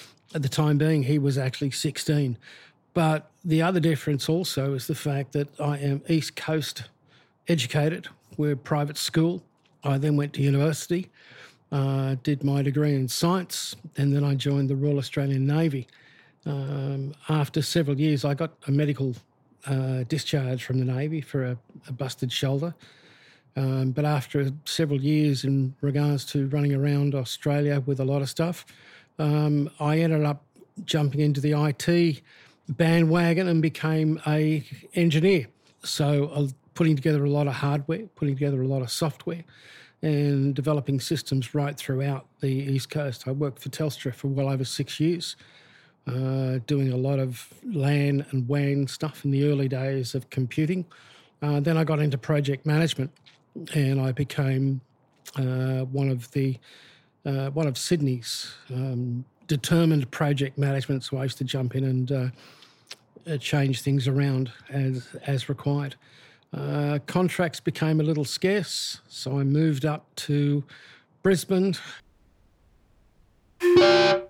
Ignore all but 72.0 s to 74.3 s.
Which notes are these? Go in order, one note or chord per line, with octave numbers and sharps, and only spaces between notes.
F4
F#4 D5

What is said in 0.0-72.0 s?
At the time being, he was actually 16. But the other difference also is the fact that I am East Coast educated. We're private school. I then went to university, uh, did my degree in science, and then I joined the Royal Australian Navy. Um, after several years, I got a medical uh, discharge from the Navy for a, a busted shoulder. Um, but after several years in regards to running around Australia with a lot of stuff, um, I ended up jumping into the IT bandwagon and became a engineer. So uh, putting together a lot of hardware, putting together a lot of software, and developing systems right throughout the East Coast. I worked for Telstra for well over six years uh, doing a lot of LAN and WAN stuff in the early days of computing. Uh, then I got into project management, and I became uh, one of the uh, one of Sydney's um, determined project management. So I used to jump in and uh, uh, change things around as as required. contracts became a little scarce, so I moved up to Brisbane,